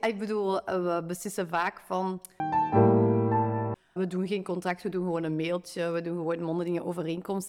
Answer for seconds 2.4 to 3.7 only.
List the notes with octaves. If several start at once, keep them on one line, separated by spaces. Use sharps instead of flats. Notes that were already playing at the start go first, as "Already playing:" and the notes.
Already playing: D#3 G5
A5
A2 G3 A#3 G5
A5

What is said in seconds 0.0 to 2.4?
Ik bedoel, we beslissen vaak van...